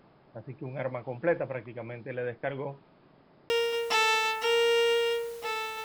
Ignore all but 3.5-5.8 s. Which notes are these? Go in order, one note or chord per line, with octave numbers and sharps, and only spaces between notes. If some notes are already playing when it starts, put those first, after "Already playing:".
Already playing: A#4
A4
A#4
A4